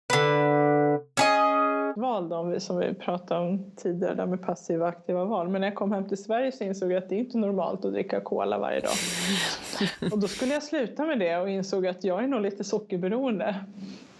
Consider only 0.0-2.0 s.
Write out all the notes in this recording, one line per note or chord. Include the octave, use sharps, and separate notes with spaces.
D3 B4
C#4 G#4 D#5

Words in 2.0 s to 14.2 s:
val då, som vi pratade om tidigare, där med passiva och aktiva val. Men när jag kom hem till Sverige så insåg jag att det är inte normalt att dricka cola varje dag. och då skulle jag sluta med det och insåg att jag är nog lite sockerberoende.